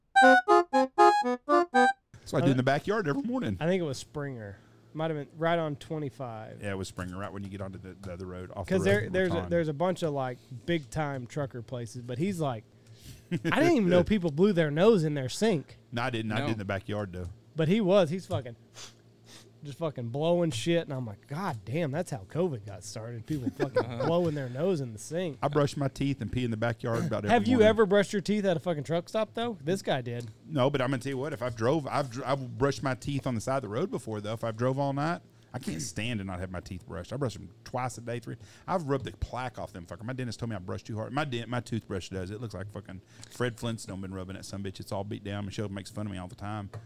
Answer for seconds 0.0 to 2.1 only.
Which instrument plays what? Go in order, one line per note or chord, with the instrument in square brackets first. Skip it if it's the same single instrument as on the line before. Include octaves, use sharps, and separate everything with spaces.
[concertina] G5
C4 F#5
F4 G#4
C4 G#5
F4 G#4 G#5
B3
D4 F4
B3 G5